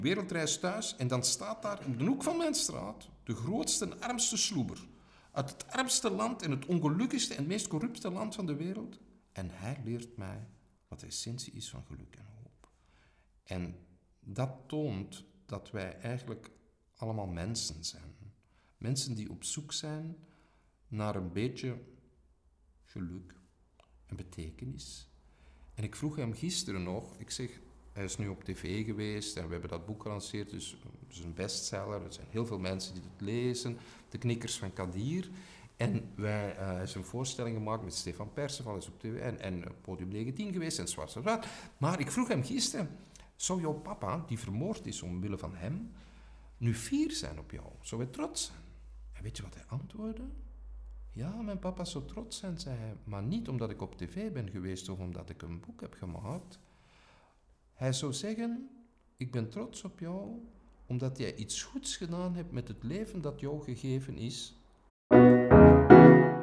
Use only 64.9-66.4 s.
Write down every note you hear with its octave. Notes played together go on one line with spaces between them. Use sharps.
B2 B3 F#4
E2 C#3 G#3
C#3 E3 B3 F#4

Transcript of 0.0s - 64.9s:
wereldreis thuis en dan staat daar op de hoek van mijn straat de grootste en armste sloeber uit het armste land en het ongelukkigste en meest corrupte land van de wereld. En hij leert mij wat de essentie is van geluk en hoop. En dat toont dat wij eigenlijk allemaal mensen zijn. Mensen die op zoek zijn naar een beetje geluk, een betekenis, en ik vroeg hem gisteren nog, ik zeg, hij is nu op tv geweest en we hebben dat boek gelanceerd, dus het is een bestseller. Er zijn heel veel mensen die het lezen. De Knikkers van Kadir. En wij, uh, hij is een voorstelling gemaakt met Stefan Perceval, is op tv en, en Podium 19 geweest en Zwart Zwart. Maar ik vroeg hem gisteren, zou jouw papa, die vermoord is omwille van hem, nu fier zijn op jou? Zou hij trots zijn? En weet je wat hij antwoordde? Ja, mijn papa zou trots zijn, zei hij, maar niet omdat ik op tv ben geweest of omdat ik een boek heb gemaakt. Hij zou zeggen, ik ben trots op jou omdat jij iets goeds gedaan hebt met het leven dat jou gegeven is.